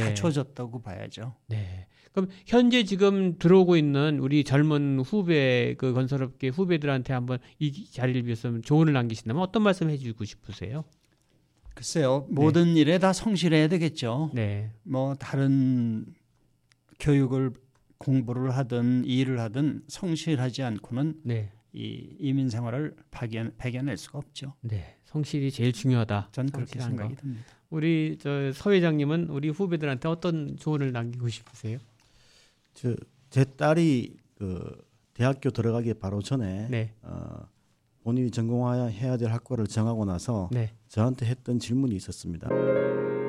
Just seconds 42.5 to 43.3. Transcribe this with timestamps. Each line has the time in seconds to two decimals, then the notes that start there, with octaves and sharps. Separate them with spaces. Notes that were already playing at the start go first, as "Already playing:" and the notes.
Already playing: C3 F3 G#3 D#4 A#4 C5 C#5
42.67 C5
42.76 C#5